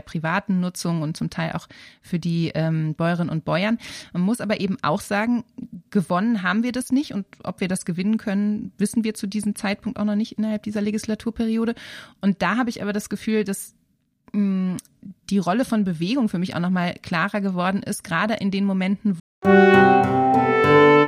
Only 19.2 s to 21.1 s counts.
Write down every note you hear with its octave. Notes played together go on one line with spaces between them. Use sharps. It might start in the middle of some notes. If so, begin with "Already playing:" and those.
G3 F#4
C3
C3
B3 A4
D3